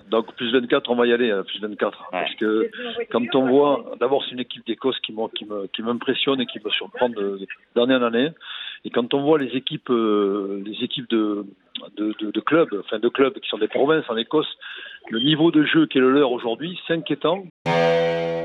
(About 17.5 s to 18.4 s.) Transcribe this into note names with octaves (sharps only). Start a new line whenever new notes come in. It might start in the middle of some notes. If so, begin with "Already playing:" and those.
E2